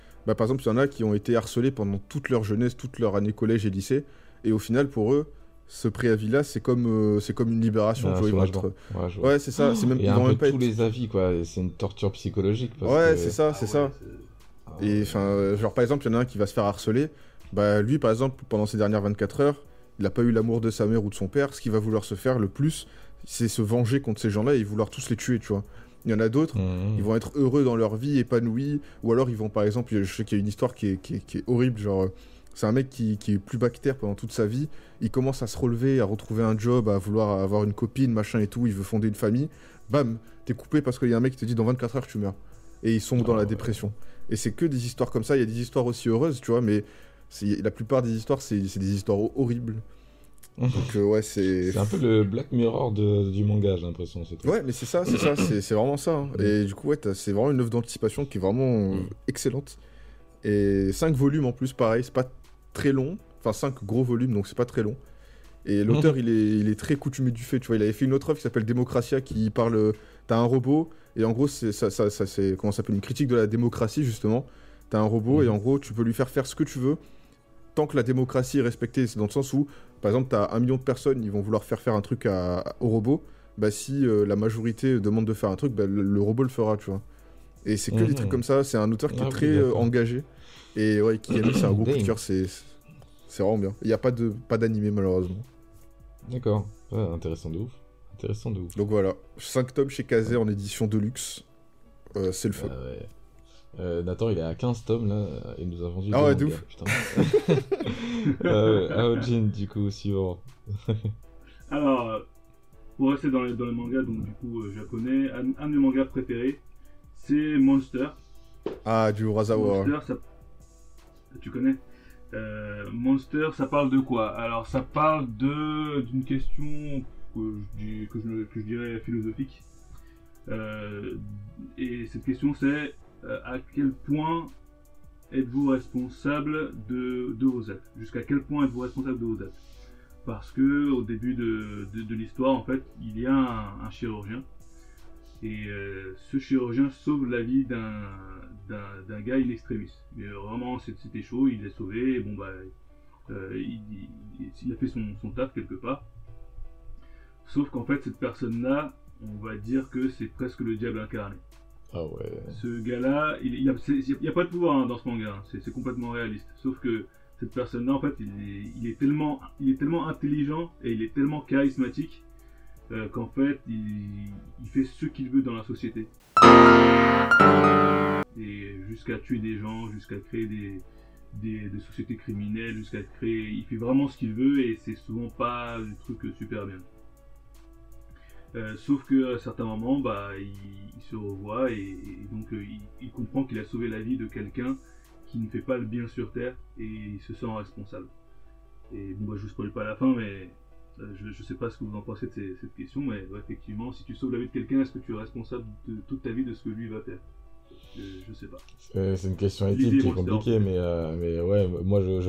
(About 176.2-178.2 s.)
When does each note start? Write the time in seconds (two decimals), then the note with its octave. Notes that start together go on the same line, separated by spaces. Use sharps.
176.37 E6
176.42 F2 C3 F3 A#3 D#6
176.66 F6
177.31 F6
177.39 F#2 D3 G3 E6
177.64 D#6